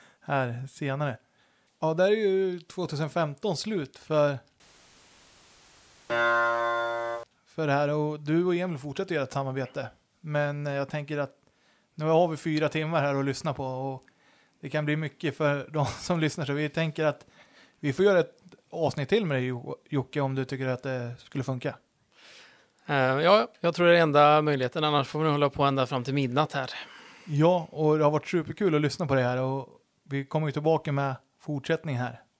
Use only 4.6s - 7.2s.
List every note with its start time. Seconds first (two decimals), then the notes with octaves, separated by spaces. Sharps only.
6.10 A#2